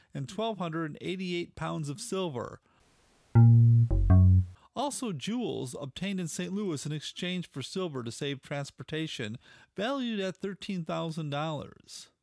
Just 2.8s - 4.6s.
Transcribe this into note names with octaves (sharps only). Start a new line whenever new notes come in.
A#2
F#1
F#2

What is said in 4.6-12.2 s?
Also, jewels obtained in St. Louis in exchange for silver to save transportation, valued at $13,000.